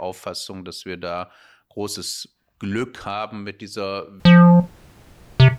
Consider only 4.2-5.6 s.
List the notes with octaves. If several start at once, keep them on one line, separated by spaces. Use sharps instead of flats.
F3
C3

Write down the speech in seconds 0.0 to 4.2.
Auffassung, dass wir da großes Glück haben mit dieser